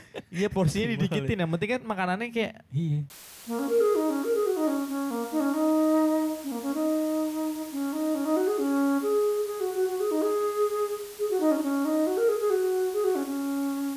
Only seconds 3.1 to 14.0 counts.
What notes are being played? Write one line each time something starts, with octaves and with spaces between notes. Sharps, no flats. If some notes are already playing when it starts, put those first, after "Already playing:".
A#3
C#4
A#4
G#4
D#4
C#4
A#4
G#4
F#4
D#4
C#4
C#4
A#3
D#4
C#4
D#4
C#4
A#3
C#4
D#4
C#4
D#4
C#4
D#4
F#4
G#4
C#4
G#4
G#4
F#4
F#4
F#4
G#4
D#4
G#4
G#4
F#4
D#4
C#4
D#4
C#4
D#4
F#4
A#4
G#4
G#4
F#4
G#4
F#4
C#4
C#4